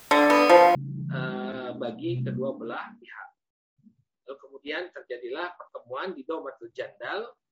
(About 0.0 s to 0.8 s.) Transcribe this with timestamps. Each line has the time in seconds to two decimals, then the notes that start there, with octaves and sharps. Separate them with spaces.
0.11 D3
0.30 B3
0.49 F3